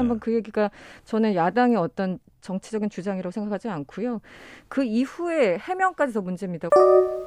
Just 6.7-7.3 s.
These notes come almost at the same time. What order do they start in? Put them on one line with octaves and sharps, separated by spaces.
D5 F#4 D#5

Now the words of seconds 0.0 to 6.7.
한번 그 얘기가 저는 야당의 어떤 정치적인 주장이라고 생각하지 않고요. 그 이후에 해명까지 더 문제입니다.